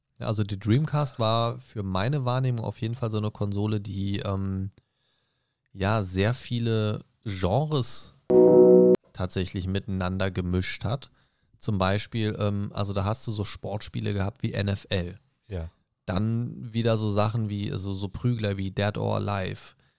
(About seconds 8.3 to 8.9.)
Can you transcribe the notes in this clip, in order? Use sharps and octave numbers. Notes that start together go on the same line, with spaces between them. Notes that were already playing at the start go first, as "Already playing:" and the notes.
Already playing: B2 F#3 B3 D#4 F#4
B2 F#3 B3